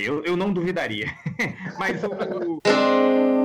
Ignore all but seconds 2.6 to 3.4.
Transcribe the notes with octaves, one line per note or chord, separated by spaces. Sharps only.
G#3 C4 D4